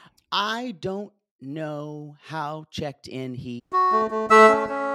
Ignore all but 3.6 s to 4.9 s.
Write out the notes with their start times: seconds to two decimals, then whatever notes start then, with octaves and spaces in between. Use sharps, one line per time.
3.73 F#4
3.92 A3
4.11 A3
4.30 A3 E5 E6
4.49 C#4
4.69 C#4